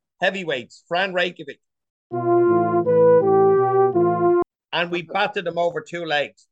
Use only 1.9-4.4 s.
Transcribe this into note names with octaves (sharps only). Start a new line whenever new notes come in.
B2 F4
A2 E3
A2 E3 B4
A2 E3 G4
B2
A2 E3 F4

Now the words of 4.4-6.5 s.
And we batted them over two legs.